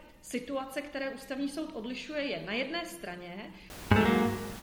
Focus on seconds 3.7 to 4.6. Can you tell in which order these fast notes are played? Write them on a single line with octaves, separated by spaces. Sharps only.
G#2 A3 F#3 A#3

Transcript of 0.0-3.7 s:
situace, které ústavní soud odlišuje, je na jedné straně